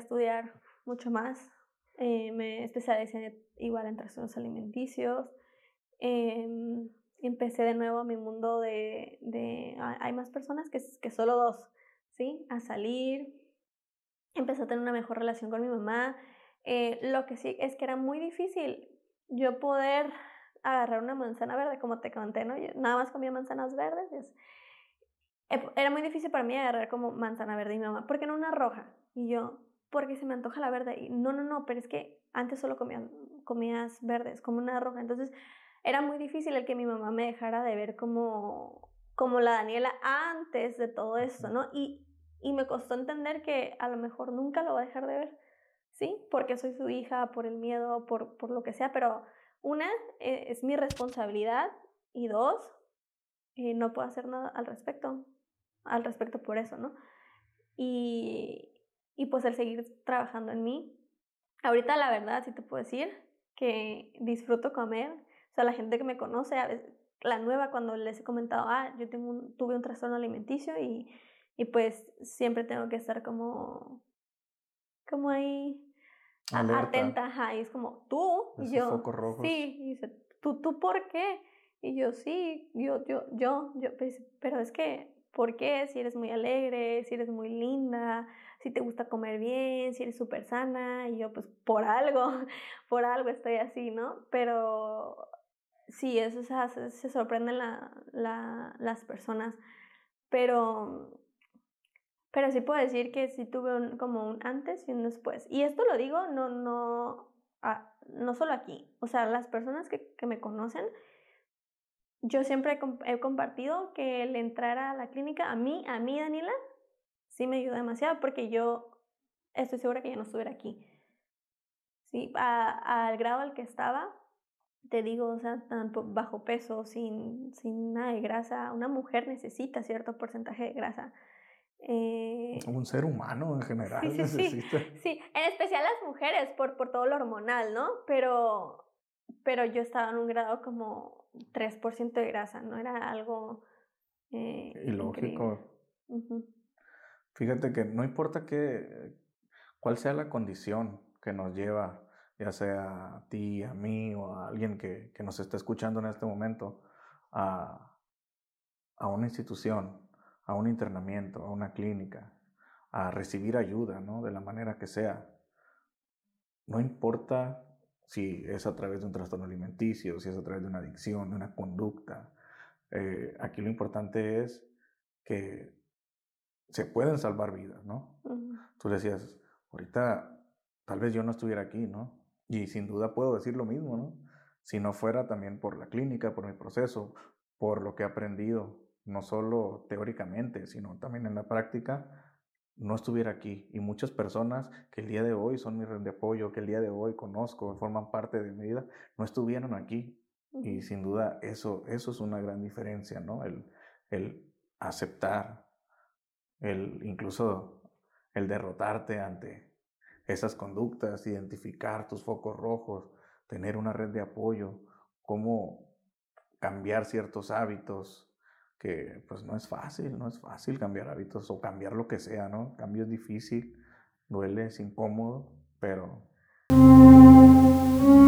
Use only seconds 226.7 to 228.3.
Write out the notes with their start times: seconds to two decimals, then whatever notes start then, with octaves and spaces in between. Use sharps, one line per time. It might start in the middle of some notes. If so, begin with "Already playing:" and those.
Already playing: F2 C#3 C4
227.97 C#2 C3 C#4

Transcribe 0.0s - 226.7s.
estudiar mucho más eh, me especialicé igual en trastornos alimenticios. Em, empecé de nuevo a mi mundo de, de hay más personas que, que solo dos, ¿sí? A salir. Empecé a tener una mejor relación con mi mamá. Eh, lo que sí es que era muy difícil yo poder agarrar una manzana verde, como te conté, ¿no? Yo nada más comía manzanas verdes. Eh, era muy difícil para mí agarrar como manzana verde y mi mamá, porque no una roja. Y yo, porque se me antoja la verde. Y no, no, no, pero es que antes solo comías, comías verdes, como una roja. Entonces era muy difícil el que mi mamá me dejara de ver como, como la Daniela antes de todo esto, ¿no? Y, y me costó entender que a lo mejor nunca lo va a dejar de ver, ¿sí? Porque soy su hija, por el miedo, por, por lo que sea, pero una, eh, es mi responsabilidad y dos, eh, no puedo hacer nada al respecto, al respecto por eso, ¿no? Y, y pues el seguir trabajando en mí. Ahorita la verdad sí te puedo decir que disfruto comer, o sea, la gente que me conoce, a veces, la nueva cuando les he comentado, ah, yo tengo tuve un trastorno alimenticio y, y pues siempre tengo que estar como, como ahí atenta, y es como, tú, y yo, sí, y dice, ¿tú, tú por qué? Y yo, sí, yo, yo, yo, yo, pues, pero es que ¿Por qué? Si eres muy alegre, si eres muy linda, si te gusta comer bien, si eres súper sana. Y yo, pues, por algo, por algo estoy así, ¿no? Pero sí, eso se, se las personas. Pero, pero sí puedo decir que sí tuve como un antes y un después. Y esto lo digo no, no, ah, no solo aquí. O sea, las personas que me conocen yo siempre he compartido que el entrar a la clínica, a mí, a mí, Daniela, sí me ayuda demasiado porque yo estoy segura que ya no estuviera aquí. Sí, al grado al que estaba, te digo, o sea, tan bajo peso, sin, sin nada de grasa, una mujer necesita cierto porcentaje de grasa. Eh, un ser humano en general sí, sí, necesita. Sí, sí, en especial las mujeres por, por todo lo hormonal, ¿no? Pero, pero yo estaba en un grado como 3% de grasa, no era algo... Eh, Ilógico. Fíjate que no importa qué, cuál sea la condición que nos lleva, ya sea a ti, a mí o a alguien que, que nos está escuchando en este momento, a, a una institución, a un internamiento, a una clínica, a recibir ayuda, ¿no? De la manera que sea. No importa si es a través de un trastorno alimenticio, si es a través de una adicción, de una conducta. Eh, aquí lo importante es que se pueden salvar vidas, ¿no? Tú decías, ahorita tal vez yo no estuviera aquí, ¿no? Y sin duda puedo decir lo mismo, ¿no? Si no fuera también por la clínica, por mi proceso, por lo que he aprendido, no solo teóricamente, sino también en la práctica, no estuviera aquí. Y muchas personas que el día de hoy son mi red de apoyo, que el día de hoy conozco, forman parte de mi vida, no estuvieron aquí. Y sin duda eso, eso es una gran diferencia, ¿no? El, el aceptar, el incluso el derrotarte ante esas conductas, identificar tus focos rojos, tener una red de apoyo, cómo cambiar ciertos hábitos, que pues no es fácil, no es fácil cambiar hábitos o cambiar lo que sea, ¿no? Cambio es difícil, duele, es incómodo, pero